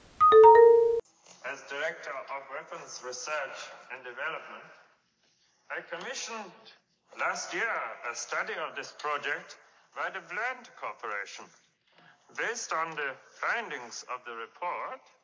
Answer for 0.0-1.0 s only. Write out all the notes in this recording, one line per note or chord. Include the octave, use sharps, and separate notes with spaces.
D#6
A4
A#5
A#4